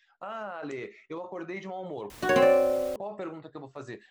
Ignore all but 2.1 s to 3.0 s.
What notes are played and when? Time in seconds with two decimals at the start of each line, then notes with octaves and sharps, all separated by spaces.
2.22 F#4
2.29 C#5
2.36 C4
2.42 D5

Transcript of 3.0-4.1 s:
Qual a pergunta que eu vou fazer?